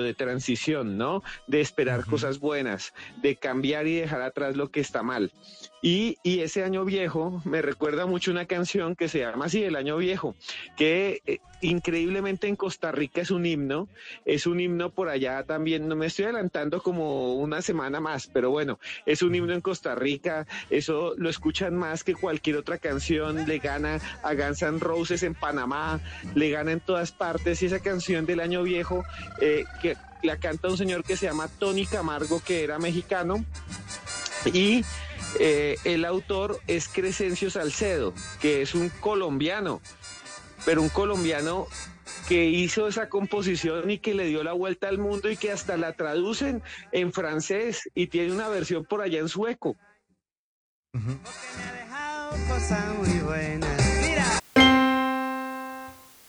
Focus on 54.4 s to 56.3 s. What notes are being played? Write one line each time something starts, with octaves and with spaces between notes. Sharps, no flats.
C4 C7 G7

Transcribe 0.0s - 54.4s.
de transición, ¿no? De esperar cosas buenas, de cambiar y dejar atrás lo que está mal. Y, ese año viejo me recuerda mucho una canción que se llama así, El Año Viejo, que eh, increíblemente en Costa Rica es un himno, es un himno por allá también, no me estoy adelantando como una semana más, pero bueno, es un himno en Costa Rica, eso lo escuchan más que cualquier otra canción, le gana a Guns N' Roses en Panamá, le gana en todas partes y esa canción del Año Viejo eh, que la canta un señor que se llama Tony Camargo, que era mexicano, y eh, el autor es Crescencio Salcedo, que es un colombiano, pero un colombiano que hizo esa composición y que le dio la vuelta al mundo y que hasta la traducen en francés y tiene una versión por allá en sueco. cosa muy buena. Mira,